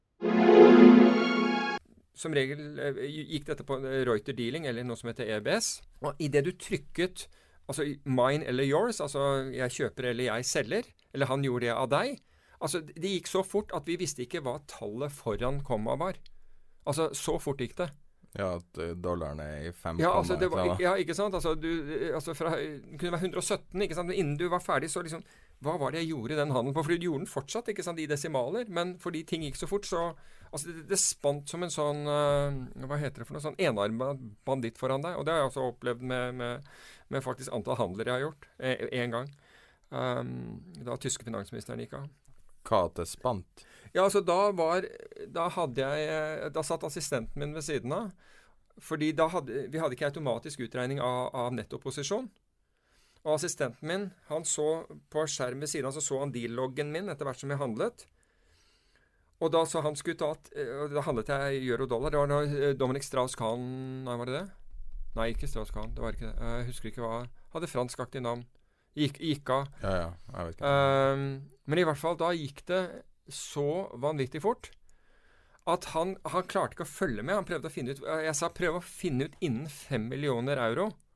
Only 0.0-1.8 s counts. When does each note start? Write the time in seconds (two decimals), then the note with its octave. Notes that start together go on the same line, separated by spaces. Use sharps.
0.19 F#3 A3 B3 F4 G#4
0.95 C#6 F6
1.35 G#5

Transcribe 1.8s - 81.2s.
som regel eh, gikk dette på eh, Reuter Dealing eller noe som heter EBS. Og idet du trykket altså mine eller yours, altså jeg kjøper eller jeg selger, eller han gjorde det av deg Altså, det gikk så fort at vi visste ikke hva tallet foran komma var. Altså, så fort gikk det. Ja, at eh, dollaren er i fem Ja, altså, det var, ja ikke sant? Altså, du, altså fra, det kunne være 117, ikke sant? Men innen du var ferdig, så liksom Hva var det jeg gjorde den handelen på? Fordi du gjorde den fortsatt, ikke sant, i desimaler, men fordi ting gikk så fort, så Altså, det, det spant som en sånn uh, Hva heter det for noe? Sånn enarma banditt foran deg. Og det har jeg også opplevd med, med, med faktisk antall handler jeg har gjort. Én gang. Um, da tyske finansministeren gikk av. Hva at det spant? Ja, altså da var Da hadde jeg Da satt assistenten min ved siden av. Fordi da hadde vi hadde ikke automatisk utregning av, av nettoposisjon. Og assistenten min, han så på skjermen ved siden av, så så han deal-loggen min etter hvert som jeg handlet. Og da så han skulle ta eh, og Da handlet jeg euro dollar. Det var da eh, Dominic Strauss-Kahn Nei, var det det? Nei, ikke Strauss-Kahn. Det var ikke det. Jeg husker ikke hva Hadde franskaktig navn. Gikk, gikk av. Ja, ja, jeg vet ikke. Um, men i hvert fall, da gikk det så vanvittig fort at han, han klarte ikke å følge med. Han prøvde å finne ut Jeg sa prøv å finne ut innen fem millioner euro,